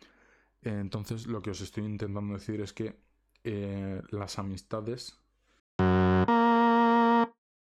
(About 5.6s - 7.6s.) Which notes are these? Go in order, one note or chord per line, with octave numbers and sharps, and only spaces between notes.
F#2
A#3